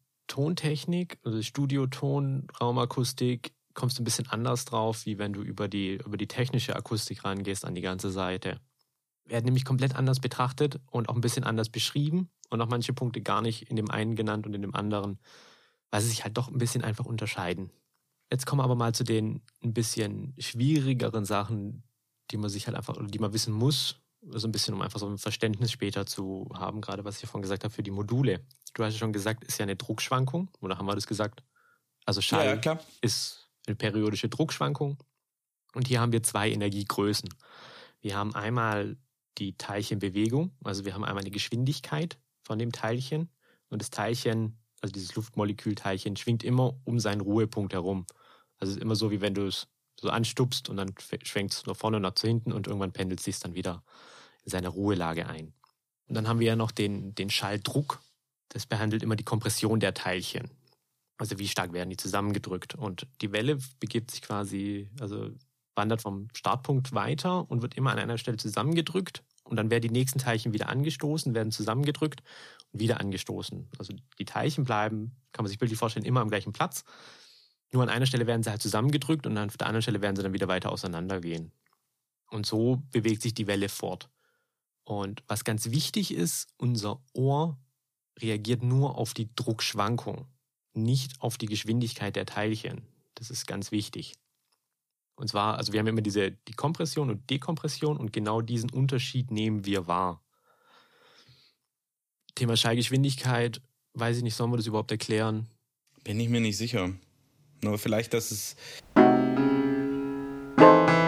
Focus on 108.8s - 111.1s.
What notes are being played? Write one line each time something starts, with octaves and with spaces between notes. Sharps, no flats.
C3 A3 D#4 F#4
C#3
E3 C4 D#4 A4 C5
E3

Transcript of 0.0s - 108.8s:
Tontechnik, also Studioton, Raumakustik, kommst du ein bisschen anders drauf, wie wenn du über die, über die technische Akustik rangehst an die ganze Seite. Werden nämlich komplett anders betrachtet und auch ein bisschen anders beschrieben und auch manche Punkte gar nicht in dem einen genannt und in dem anderen, weil sie sich halt doch ein bisschen einfach unterscheiden. Jetzt kommen wir aber mal zu den ein bisschen schwierigeren Sachen, die man sich halt einfach, oder die man wissen muss, so ein bisschen, um einfach so ein Verständnis später zu haben, gerade was ich vorhin gesagt habe, für die Module. Du hast ja schon gesagt, ist ja eine Druckschwankung, oder haben wir das gesagt? Also Schall ja, ist eine periodische Druckschwankung. Und hier haben wir zwei Energiegrößen. Wir haben einmal die Teilchenbewegung, also wir haben einmal die Geschwindigkeit von dem Teilchen und das Teilchen, also dieses Luftmolekülteilchen, schwingt immer um seinen Ruhepunkt herum. Also es ist immer so, wie wenn du es so anstupst und dann schwenkt es nach vorne und nach hinten und irgendwann pendelt es sich dann wieder in seine Ruhelage ein. Und dann haben wir ja noch den, den Schalldruck. Das behandelt immer die Kompression der Teilchen. Also wie stark werden die zusammengedrückt. Und die Welle begibt sich quasi, also wandert vom Startpunkt weiter und wird immer an einer Stelle zusammengedrückt und dann werden die nächsten Teilchen wieder angestoßen, werden zusammengedrückt und wieder angestoßen. Also die Teilchen bleiben, kann man sich bildlich vorstellen, immer am gleichen Platz. Nur an einer Stelle werden sie halt zusammengedrückt und an der anderen Stelle werden sie dann wieder weiter auseinandergehen. Und so bewegt sich die Welle fort. Und was ganz wichtig ist, unser Ohr reagiert nur auf die Druckschwankung, nicht auf die Geschwindigkeit der Teilchen. Das ist ganz wichtig. Und zwar, also wir haben immer diese die Kompression und Dekompression und genau diesen Unterschied nehmen wir wahr. Thema Schallgeschwindigkeit, weiß ich nicht, sollen wir das überhaupt erklären? Bin ich mir nicht sicher. Nur vielleicht, dass es,